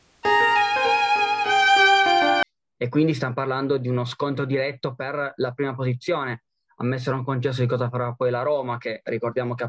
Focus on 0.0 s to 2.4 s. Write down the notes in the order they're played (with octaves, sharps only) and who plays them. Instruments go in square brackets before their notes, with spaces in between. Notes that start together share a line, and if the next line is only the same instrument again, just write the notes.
[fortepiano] G#4 [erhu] A#5
[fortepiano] A#4
[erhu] G#5
[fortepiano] C5
A#4
G#4
[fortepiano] G#4 [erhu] G5
[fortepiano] G4
[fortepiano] F4 [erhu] G5
[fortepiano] D4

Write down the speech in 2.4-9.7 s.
e quindi stiamo parlando di uno scontro diretto per la prima posizione. A me sarà un concesso di cosa farà poi la Roma, che ricordiamo che ha